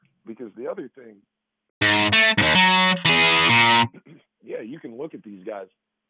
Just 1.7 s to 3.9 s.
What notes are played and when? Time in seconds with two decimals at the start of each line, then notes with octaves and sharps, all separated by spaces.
1.82 G#2
2.13 A3
2.38 D#2 G#2
2.55 F#3
3.05 E3 G#4
3.49 A#2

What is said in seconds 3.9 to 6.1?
yeah, you can look at these guys.